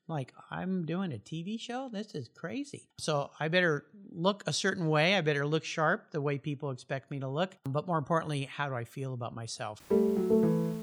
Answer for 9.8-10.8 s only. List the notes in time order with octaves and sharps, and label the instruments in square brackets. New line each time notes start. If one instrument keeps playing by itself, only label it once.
[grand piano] G3 [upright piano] A3
[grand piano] F#3
[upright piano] A3
[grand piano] E3